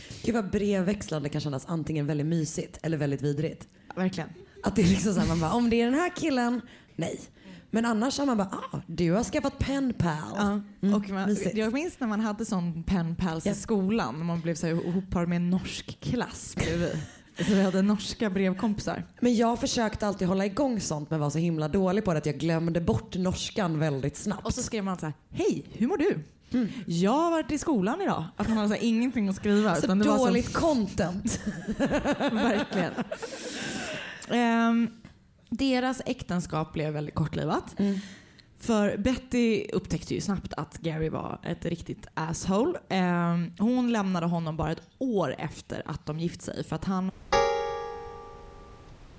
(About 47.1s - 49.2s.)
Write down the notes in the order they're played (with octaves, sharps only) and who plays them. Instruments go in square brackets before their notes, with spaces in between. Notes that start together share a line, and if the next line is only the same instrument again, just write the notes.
[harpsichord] G4 G#4 A#4 C#5 A#5